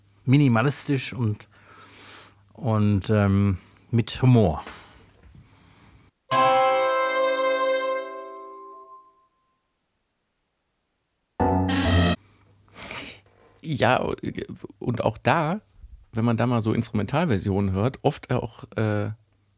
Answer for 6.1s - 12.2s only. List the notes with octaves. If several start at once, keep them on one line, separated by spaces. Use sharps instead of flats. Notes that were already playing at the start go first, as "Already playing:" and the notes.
C#4 E4 G4 C5 C6
F#2 B3 A5
C4 C#4
F2 A#3 D#5 E5